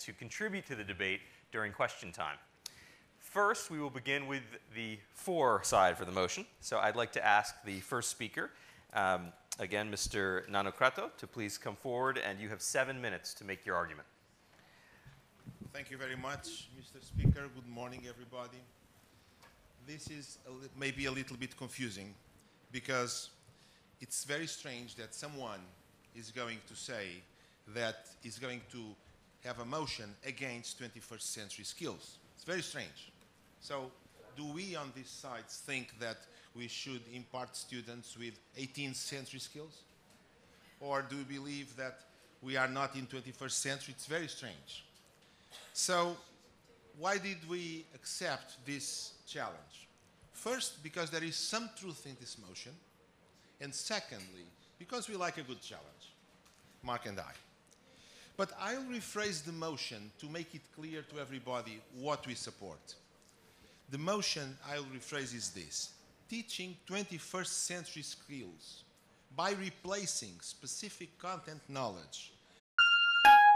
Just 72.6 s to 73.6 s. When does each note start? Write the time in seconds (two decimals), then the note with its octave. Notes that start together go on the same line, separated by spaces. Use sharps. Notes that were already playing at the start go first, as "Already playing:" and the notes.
72.78 F6
73.25 G#5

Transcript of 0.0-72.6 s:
to contribute to the debate during question time. First, we will begin with the for side for the motion. So I'd like to ask the first speaker, um, again, Mr. Nuno Crato, to please come forward, and you have seven minutes to make your argument. Thank you very much, Mr. Speaker. Good morning, everybody. This is a maybe a little bit confusing because it's very strange that someone is going to say that is going to have a motion against 21st century skills. It's very strange. So do we on this side think that we should impart students with 18th century skills? Or do we believe that we are not in 21st century? It's very strange. So why did we accept this challenge? First, because there is some truth in this motion. And secondly, because we like a good challenge, Mark and I. But I'll rephrase the motion to make it clear to everybody what we support. The motion I'll rephrase is this teaching 21st century skills by replacing specific content knowledge